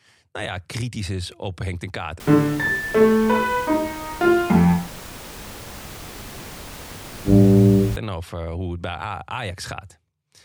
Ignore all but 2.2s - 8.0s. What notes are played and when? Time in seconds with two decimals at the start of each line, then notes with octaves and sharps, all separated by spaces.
2.27 D3
2.60 A6
2.94 A3
3.30 B4
3.67 D#4
4.21 F4
4.50 F2
7.27 A1 G2